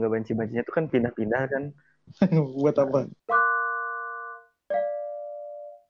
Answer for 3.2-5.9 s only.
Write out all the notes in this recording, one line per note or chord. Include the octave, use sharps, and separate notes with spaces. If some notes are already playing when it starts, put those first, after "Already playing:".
A#4 F5 C6 D6 F#6
D5 F5